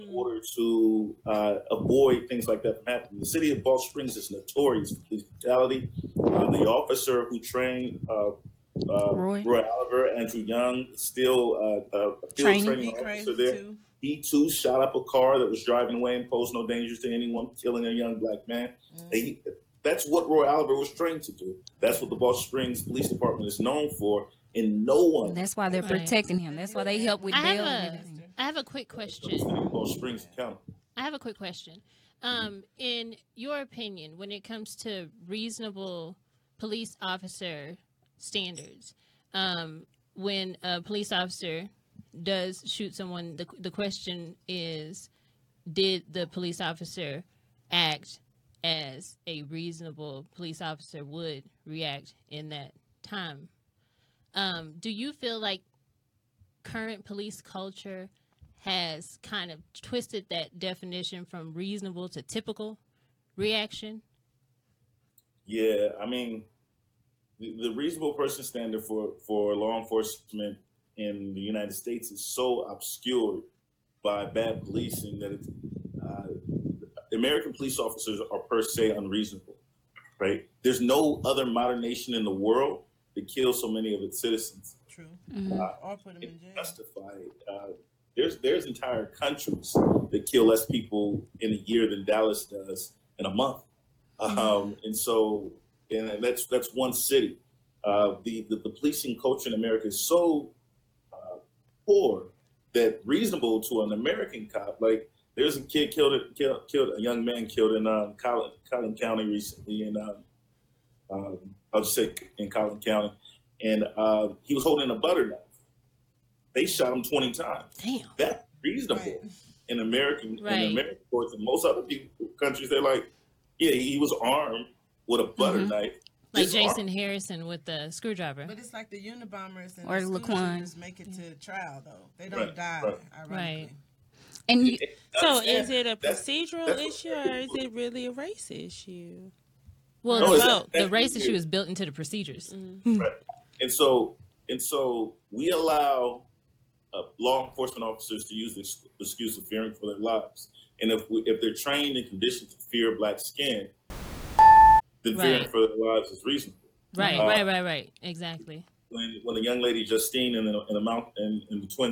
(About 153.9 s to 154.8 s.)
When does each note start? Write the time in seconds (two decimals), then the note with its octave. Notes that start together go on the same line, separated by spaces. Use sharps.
154.39 D1 A5
154.61 G#1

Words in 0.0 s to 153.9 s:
in order to uh, avoid things like that from happening. The city of Balch Springs is notorious for police brutality. Uh, the officer who trained uh, uh, Roy. Roy. Oliver, Andrew Young, still uh, uh, a field Training. training, officer there. too. He too shot up a car that was driving away and posed no danger to anyone, killing a young black man. Mm. He- that's what Roy Oliver was trained to do. That's what the Balch Springs Police Department is known for, and no one That's why they're Right. protecting him. That's why they help with I bail and have everything. a, I have a quick question. in Springs County. I have a quick question. Um, in your opinion, when it comes to reasonable police officer standards, um, when a police officer does shoot someone, the, the question is, did the police officer act as a reasonable police officer would react in that time? Um, do you feel like current police culture has kind of twisted that definition from reasonable to typical reaction? Yeah, I mean, the, the reasonable person standard for, for law enforcement in the United States is so obscured by bad policing that it's, uh, American police officers are per se unreasonable, right? There's no other modern nation in the world that kills so many of its citizens. True. Mm-hmm. Uh, Or put him in jail. justified. Uh, there's there's entire countries that kill less people in a year than Dallas does in a month, um, and so and that's that's one city. Uh, the, the the policing culture in America is so uh, poor that reasonable to an American cop, like there's a kid killed killed, killed a young man killed in um, Collin, Collin County recently, and um, um, I'll just say in Collin County, and uh, he was holding a butter knife. They shot him 20 times. Damn. That's reasonable Right. in American Right. in American courts. And most other people, countries, they're like, yeah, he was armed with a butter knife. Like Disarmed. Jason Harrison with the screwdriver. But it's like the Unabombers and Or the school Laquan. make it to trial though. They don't Right, die. right. Ironically. Right. And you, So is it a procedural that's what issue or is it really a race issue? Well, No, it's it's- The race issue is built into the procedures. Right. And so and so we allow uh, law enforcement officers to use the excuse of fearing for their lives. And if we, if they're trained and conditioned to fear black skin,